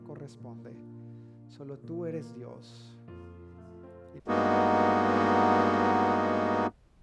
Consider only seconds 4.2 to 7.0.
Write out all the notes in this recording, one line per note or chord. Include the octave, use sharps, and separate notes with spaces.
G2 G#3 A#3 B3 D#4 F#4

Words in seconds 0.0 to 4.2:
corresponde. Solo tú eres Dios. Y